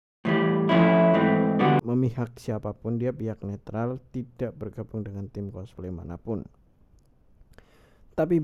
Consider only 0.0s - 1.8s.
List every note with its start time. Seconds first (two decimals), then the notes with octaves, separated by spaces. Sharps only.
0.25 A2 E3 G3
0.69 F3 A3 C#4 E4
1.14 G#2 E3 A3 C4
1.59 D3 G3 B3 D4 F#4